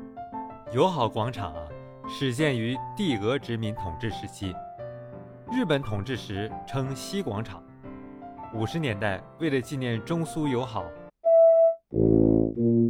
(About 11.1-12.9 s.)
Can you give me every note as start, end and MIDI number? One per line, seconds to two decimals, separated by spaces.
11.25 11.68 76
11.94 12.46 33
12.56 12.86 46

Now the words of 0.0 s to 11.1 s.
友好广场啊，始建于帝俄殖民统治时期，日本统治时称西广场。五十年代，为了纪念中苏友好，